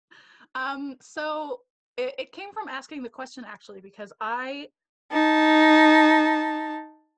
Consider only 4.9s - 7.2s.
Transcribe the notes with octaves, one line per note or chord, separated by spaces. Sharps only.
D#4 A5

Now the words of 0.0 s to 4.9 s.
Um, so it, it came from asking the question actually because I